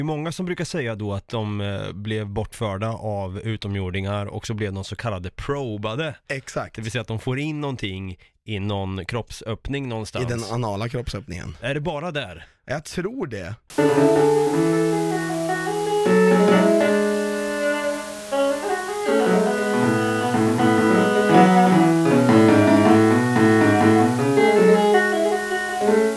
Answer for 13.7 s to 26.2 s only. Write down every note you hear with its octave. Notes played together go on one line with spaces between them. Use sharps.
D3 D4
C#3
D3 E4
D3 G#4
G#4
D3
E3 A4
A4
G#4
F#4
E4
F#4
G#4
G#4
F#3 A4
A4
F#3 G#4
G#3
F#3
D4
G#3 E4
G#3 D4
C#4
D4
G#4
F#4
F#4
G#4
A3 C#4
B3
F#3
G#3 A3
B3
G#3
B2
A2
B2
A2
B2
A2 B3
A2
F#3
G#3
G#3
E3
F#3
F#3
E3
C#3
B2 C#4
A2
D4
G#2
E4
G#2
E4
A2 F#4
B2
A2
G#2
A2
B2
C#3
A3 G#4
G#3
F#3 A4
G#3
G#4
F#4
E4
G#4
F#4
F#4
F#4
G#3
A3 C#4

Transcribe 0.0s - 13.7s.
är många som brukar säga då att de eh, blev bortförda av utomjordingar och så blev de så kallade probade. Exakt, Det vill säga att de får in någonting i någon kroppsöppning i någonstans. den anala kroppsöppningen. Är det bara där? Jag tror det.